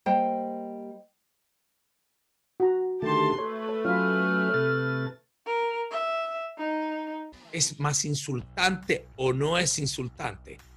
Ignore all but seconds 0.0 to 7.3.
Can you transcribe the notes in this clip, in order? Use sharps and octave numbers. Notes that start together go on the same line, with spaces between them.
G3 A#3 C5 D#5 G5
F#4 A#5
D3 D#3 A3 G4 A5 C6
A3 A4 B4 C#5
F#3 C#4 F4 B5 F6
C3 A4 A6
A#4
E5
D#4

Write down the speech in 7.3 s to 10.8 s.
es más insultante o no es insultante.